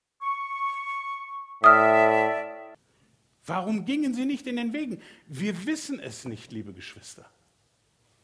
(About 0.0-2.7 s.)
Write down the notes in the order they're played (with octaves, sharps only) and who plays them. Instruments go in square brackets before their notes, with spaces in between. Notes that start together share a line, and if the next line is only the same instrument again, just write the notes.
[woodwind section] C#6
[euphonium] A2 [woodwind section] D5 E5 [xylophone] D#6 F6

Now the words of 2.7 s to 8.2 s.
warum gingen sie nicht in den Wegen? Wir wissen es nicht, liebe Geschwister.